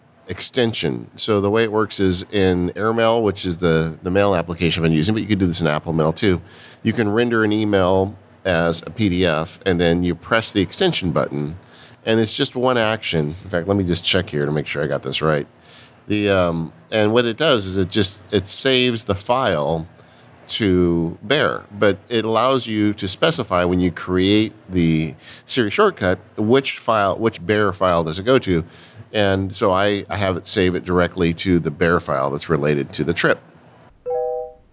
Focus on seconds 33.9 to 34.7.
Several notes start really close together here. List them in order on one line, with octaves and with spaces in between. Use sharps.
B4 G5 D#5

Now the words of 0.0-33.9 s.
extension. So the way it works is in AirMail, which is the the mail application I've been using, but you could do this in Apple Mail too. You can render an email as a PDF, and then you press the extension button, and it's just one action. In fact, let me just check here to make sure I got this right. The um, and what it does is it just it saves the file to Bear, but it allows you to specify when you create the Siri shortcut which file, which Bear file does it go to, and so I, I have it save it directly to the Bear file that's related to the trip.